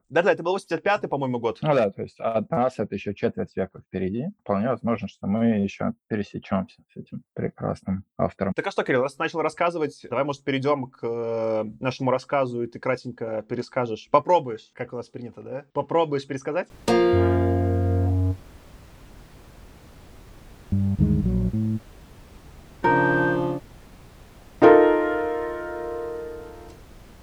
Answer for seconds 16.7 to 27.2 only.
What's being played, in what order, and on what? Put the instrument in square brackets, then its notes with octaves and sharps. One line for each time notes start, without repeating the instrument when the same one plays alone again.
[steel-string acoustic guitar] F3 A#3
[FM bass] F#2
[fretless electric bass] G2
D2 G2 D#3 G#3
A#1 F#3
A2
[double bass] C#3 D4 [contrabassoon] F3 [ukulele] A#4 [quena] G6
[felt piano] D#4 F4 A4 A#4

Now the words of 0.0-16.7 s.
Да-да, это был 85-й, по-моему, год. Ну да, то есть от нас это еще четверть века впереди. Вполне возможно, что мы еще пересечемся с этим прекрасным автором. Так а что, Кирилл, раз ты начал рассказывать, давай, может, перейдем к э, нашему рассказу, и ты кратенько перескажешь. Попробуешь, как у нас принято, да? Попробуешь пересказать?